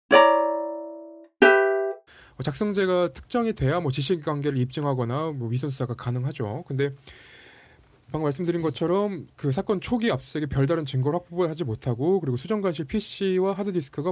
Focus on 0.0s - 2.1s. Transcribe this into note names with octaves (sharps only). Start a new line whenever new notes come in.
E4 C#5 D5 A#5
G4 B4 E5